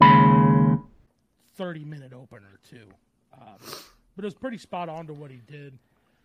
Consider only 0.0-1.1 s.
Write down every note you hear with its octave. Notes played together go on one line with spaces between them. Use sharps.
D#2 C#3 G#3 B5